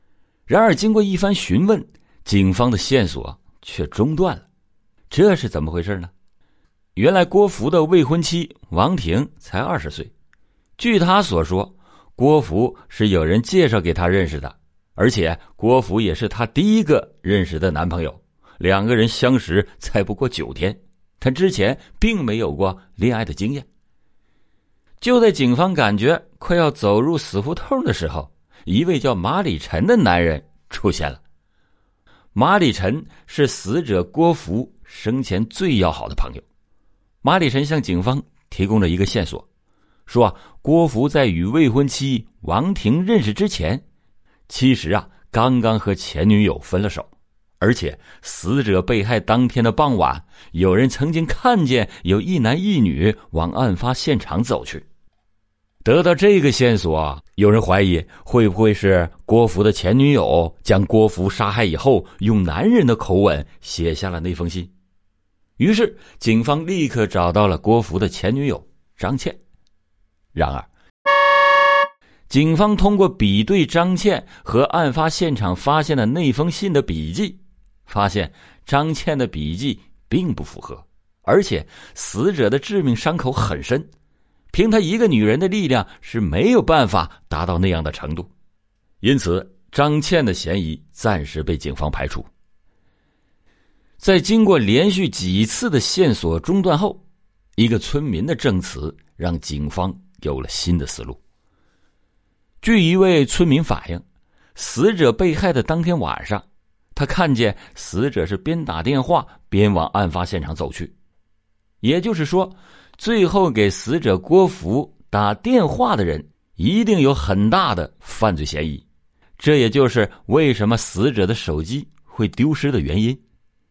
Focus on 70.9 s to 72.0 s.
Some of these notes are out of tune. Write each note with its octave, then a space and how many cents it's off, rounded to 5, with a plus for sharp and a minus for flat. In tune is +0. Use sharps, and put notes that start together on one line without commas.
C#5 +35 A#5 +0 C#6 -10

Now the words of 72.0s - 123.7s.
警方通过比对张倩和案发现场发现的那封信的笔迹。发现张倩的笔迹并不符合，而且死者的致命伤口很深，凭她一个女人的力量是没有办法达到那样的程度，因此张倩的嫌疑暂时被警方排除。在经过连续几次的线索中断后，一个村民的证词让警方有了新的思路。据一位村民反映，死者被害的当天晚上，他看见死者是边打电话边往案发现场走去。也就是说，最后给死者郭福打电话的人一定有很大的犯罪嫌疑。这也就是为什么死者的手机会丢失的原因。